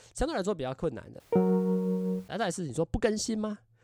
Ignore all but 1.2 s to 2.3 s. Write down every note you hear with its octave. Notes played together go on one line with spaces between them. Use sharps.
F#3 A#4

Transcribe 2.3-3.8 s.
那再来是你说不更新吗？